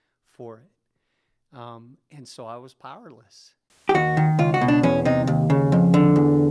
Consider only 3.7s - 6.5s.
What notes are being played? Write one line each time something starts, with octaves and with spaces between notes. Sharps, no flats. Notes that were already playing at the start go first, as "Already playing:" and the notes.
G4
D#2 F#4
D#3
C#2 F4
F#4
B2
D4
E2 C#4
C3 D#4
D#2
C#3
F2
D3
E2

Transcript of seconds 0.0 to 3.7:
for it. Um, and so I was powerless.